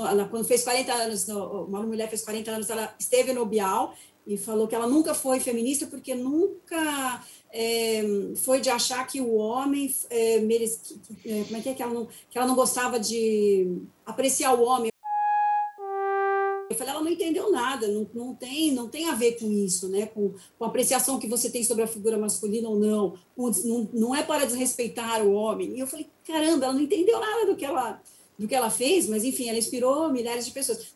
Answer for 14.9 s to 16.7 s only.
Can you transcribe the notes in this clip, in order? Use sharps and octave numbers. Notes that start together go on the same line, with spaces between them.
G#5
G4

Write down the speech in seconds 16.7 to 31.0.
Eu falei ela não entendeu nada não, não tem não tem a ver com isso né? Com, com a apreciação que você tem sobre a figura masculina ou não, com, não não é para desrespeitar o homem. E eu falei caramba ela não entendeu nada do que ela do que ela fez mas enfim ela inspirou milhares de pessoas.